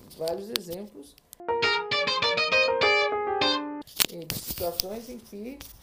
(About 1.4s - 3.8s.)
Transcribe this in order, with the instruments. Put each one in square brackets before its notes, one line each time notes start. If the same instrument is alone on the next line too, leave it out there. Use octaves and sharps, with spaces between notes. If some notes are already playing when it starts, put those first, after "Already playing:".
Already playing: [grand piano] F4
A#4
[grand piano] G#4 [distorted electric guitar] A#4
[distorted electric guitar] D5
C5
[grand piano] A#4 [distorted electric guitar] D5
[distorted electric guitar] D#5
[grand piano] C5 [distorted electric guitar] D#5
[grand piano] A#4
[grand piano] G#4 [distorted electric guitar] D5
[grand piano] G#4
G4
[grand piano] D4 [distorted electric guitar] C5